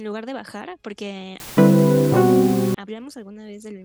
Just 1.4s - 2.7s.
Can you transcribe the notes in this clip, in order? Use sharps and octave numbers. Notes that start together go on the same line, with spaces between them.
D3 G3 C4 E4 B4
B2 G3 C4 F#4